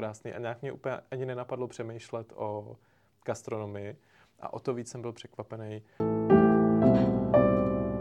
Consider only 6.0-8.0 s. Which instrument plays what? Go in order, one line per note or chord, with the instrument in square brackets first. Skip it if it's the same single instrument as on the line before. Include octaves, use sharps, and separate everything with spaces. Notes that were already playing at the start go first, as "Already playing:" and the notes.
Already playing: [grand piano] A1 A2 E3 A3 A4
A1 A2 E3 A3 G4
C2 B2 G3 C4 E5
C2 B2 G3 C4 D5